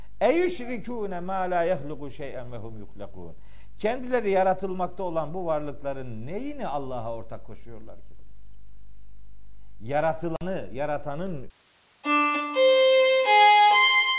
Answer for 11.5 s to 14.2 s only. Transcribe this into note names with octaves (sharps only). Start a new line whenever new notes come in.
D4
C5
G#4
C6